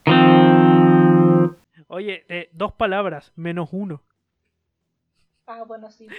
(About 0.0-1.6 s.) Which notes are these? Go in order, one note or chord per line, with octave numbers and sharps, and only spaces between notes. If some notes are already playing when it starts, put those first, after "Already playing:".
D#3 F3 C4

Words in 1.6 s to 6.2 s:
Oye, eh, dos palabras, menos uno. Ah, bueno, sí.